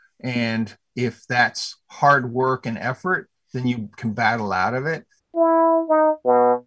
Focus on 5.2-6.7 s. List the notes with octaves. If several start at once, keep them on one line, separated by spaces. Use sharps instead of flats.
E4
D#4
B2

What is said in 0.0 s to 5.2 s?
And if that's hard work and effort, then you can battle out of it.